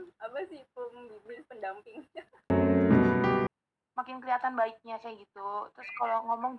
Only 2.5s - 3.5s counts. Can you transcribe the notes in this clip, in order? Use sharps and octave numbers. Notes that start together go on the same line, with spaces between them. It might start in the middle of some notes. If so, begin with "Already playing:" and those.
Already playing: F#2 F#3 A3 C4
B2 G3 B3
G4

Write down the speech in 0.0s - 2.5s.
apa sih pembimbing pendamping.